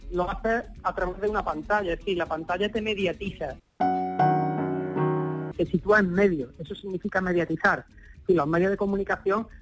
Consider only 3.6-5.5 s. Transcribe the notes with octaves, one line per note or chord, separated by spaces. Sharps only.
F#2 F#5
D#3 F#3 F#5
F#2
D#3 F#3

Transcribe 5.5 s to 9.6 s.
te sitúa en medio, eso significa mediatizar. Y los medios de comunicación,